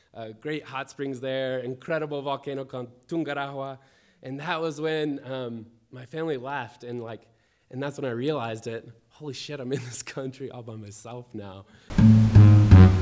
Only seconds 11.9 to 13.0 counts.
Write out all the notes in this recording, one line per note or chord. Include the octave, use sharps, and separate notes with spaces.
A2
G#2
F#2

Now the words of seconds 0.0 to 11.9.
Uh, great hot springs there, incredible volcano called Tungurahua. And that was when um, my family left, and like, and that's when I realized it. Holy shit, I'm in this country all by myself now.